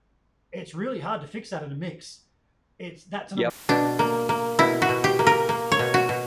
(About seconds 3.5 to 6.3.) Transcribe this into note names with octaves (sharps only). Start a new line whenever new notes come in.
B2 D4
A#3
A#3
B2 E4
F#4
B2
G4
A#3
A#4
A#3
C#5
B2
F#4
B2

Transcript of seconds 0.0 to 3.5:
it's really hard to fix that in a mix. It's that's an yep.